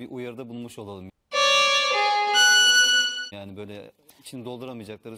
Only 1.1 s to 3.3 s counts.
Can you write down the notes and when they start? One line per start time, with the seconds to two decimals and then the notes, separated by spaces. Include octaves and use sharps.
1.33 C#5 D5
1.93 G#4
2.35 F#6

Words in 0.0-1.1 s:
bir uyarıda bulmuş olalım.